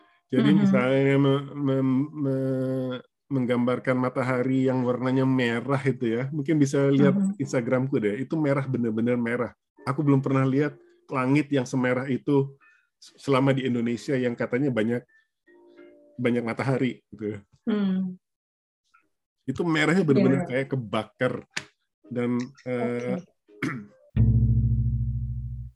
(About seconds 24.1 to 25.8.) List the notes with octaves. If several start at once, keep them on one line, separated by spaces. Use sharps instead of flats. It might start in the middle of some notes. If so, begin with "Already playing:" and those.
B1 A2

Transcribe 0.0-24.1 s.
jadi Mhm. misalnya me- me- me- menggambarkan matahari yang warnanya merah itu ya mungkin bisa lihat Mhm. Instagramku deh itu merah bener-bener merah aku belum pernah lihat langit yang semerah itu selama di Indonesia yang katanya banyak banyak matahari gitu Hmm. itu merahnya bener-bener Iya. kayak kebakar dan eh, Oke.